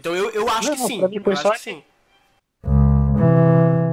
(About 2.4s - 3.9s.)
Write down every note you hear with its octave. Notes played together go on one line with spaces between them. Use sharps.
C#2
C3 E3